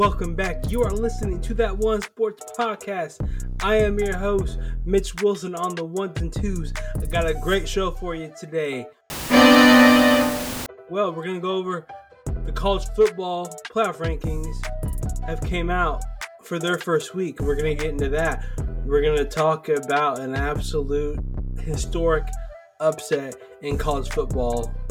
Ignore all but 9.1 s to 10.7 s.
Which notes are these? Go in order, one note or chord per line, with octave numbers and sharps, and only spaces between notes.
B3 C4 D4 D5 D#5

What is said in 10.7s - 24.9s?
Well, we're gonna go over the college football playoff rankings have came out for their first week. We're gonna get into that. We're gonna talk about an absolute historic upset in college football